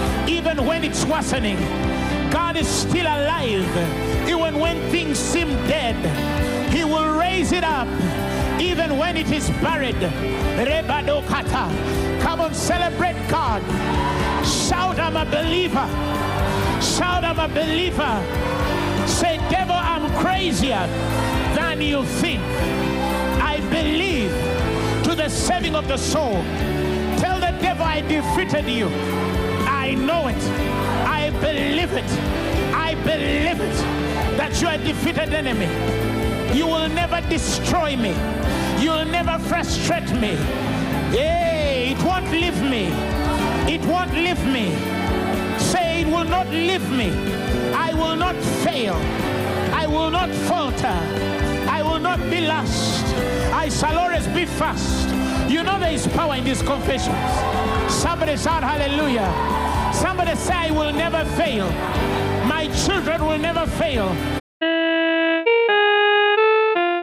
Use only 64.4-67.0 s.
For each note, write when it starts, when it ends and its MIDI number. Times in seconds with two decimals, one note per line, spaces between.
64.62 65.39 64
65.46 65.67 70
65.69 66.34 68
66.37 66.72 69
66.75 66.99 65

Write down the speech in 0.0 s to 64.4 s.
even when it's worsening. God is still alive even when things seem dead. He will raise it up even when it is buried. Rebadokata. Come on, celebrate God. Shout, I'm a believer. Shout, I'm a believer. Say, devil, I'm crazier than you think. I believe the saving of the soul. Tell the devil, I defeated you. I know it. I believe it. I believe it that you are a defeated enemy. You will never destroy me. You will never frustrate me. Hey, it won't leave me. It won't leave me. Say it will not leave me. I will not fail. I will not falter. I will not be lost. I shall always be fast. You know there is power in these confessions. Somebody shout hallelujah. Somebody say I will never fail. My children will never fail.